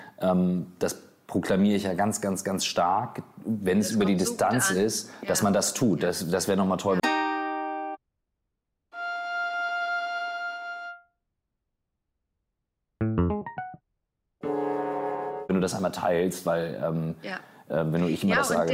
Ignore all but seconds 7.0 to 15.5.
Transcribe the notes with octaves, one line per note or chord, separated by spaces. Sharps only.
D#4 G4 A#5
F5 F6
A2
F2
G#3
A#5
F#5
A1 G#2 D3 F#3 G#4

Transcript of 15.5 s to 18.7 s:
wenn du das einmal teilst, weil ähm, ja. äh, wenn du ich immer das sage.